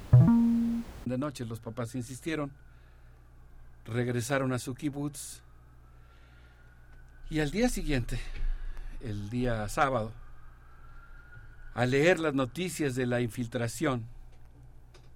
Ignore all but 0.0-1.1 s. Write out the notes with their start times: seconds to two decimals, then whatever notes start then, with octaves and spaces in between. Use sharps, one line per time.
0.13 B2
0.20 E3
0.28 A#3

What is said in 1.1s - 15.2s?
de noche? Los papás insistieron. Regresaron a su kibutz. Y al día siguiente, el día sábado, al leer las noticias de la infiltración,